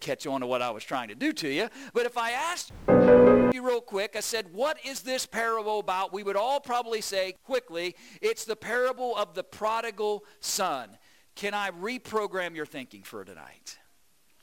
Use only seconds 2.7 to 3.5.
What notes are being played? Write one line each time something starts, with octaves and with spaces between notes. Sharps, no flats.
B1 B2 B3 D4 G#4 C5
B4 D5
G#4 C5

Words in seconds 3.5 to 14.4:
you real quick, I said, what is this parable about? We would all probably say quickly, it's the parable of the prodigal son. Can I reprogram your thinking for tonight?